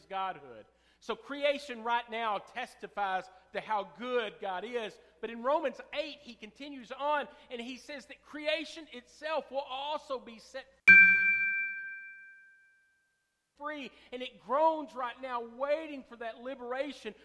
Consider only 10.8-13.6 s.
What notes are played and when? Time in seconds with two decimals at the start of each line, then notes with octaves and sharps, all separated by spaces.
10.88 G6 D7